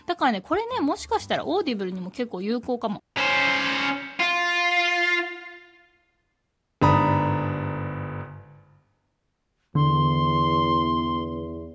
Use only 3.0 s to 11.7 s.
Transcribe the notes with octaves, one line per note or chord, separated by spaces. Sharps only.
C#4 C5
F4
G1 G#2 D4 A#5 B5 D#6
E2 D3 C6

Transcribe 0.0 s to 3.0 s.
だからね、これね、もしかしたらオーディブルにも結構有効かも。